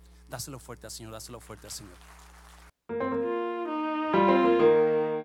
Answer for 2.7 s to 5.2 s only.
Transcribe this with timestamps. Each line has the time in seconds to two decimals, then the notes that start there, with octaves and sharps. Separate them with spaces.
2.89 A#3
3.00 C4
3.12 A#3
3.24 F4
3.68 D#4
4.13 G3 F4
4.28 C4
4.44 A#3
4.60 D#3 A#3